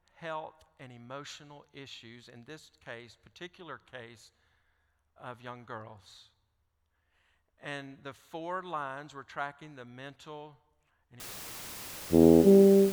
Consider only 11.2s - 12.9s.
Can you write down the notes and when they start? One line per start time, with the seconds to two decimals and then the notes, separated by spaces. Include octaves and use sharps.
12.13 E2
12.44 G3